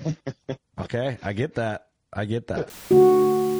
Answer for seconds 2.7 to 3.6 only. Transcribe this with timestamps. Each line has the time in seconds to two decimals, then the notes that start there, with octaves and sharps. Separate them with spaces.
2.91 D3 A3 F#4